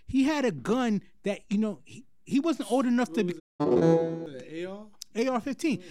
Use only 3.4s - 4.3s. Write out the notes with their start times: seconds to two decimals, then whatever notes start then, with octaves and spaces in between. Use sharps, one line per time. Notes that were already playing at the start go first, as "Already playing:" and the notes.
3.60 D3
3.65 F#2
3.70 B2
3.76 F2
3.81 E3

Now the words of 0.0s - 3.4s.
He had a gun that you know he, he wasn't old enough to What be